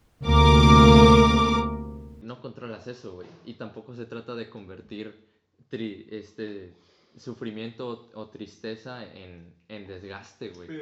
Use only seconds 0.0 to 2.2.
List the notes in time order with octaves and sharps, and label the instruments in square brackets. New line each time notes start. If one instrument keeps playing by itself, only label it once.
[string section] D2 C3 A#3 A#4 D6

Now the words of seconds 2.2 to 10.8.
No controlas eso, güey. Y tampoco se trata de convertir tri- este, sufrimiento o, o tristeza en, en desgaste, güey.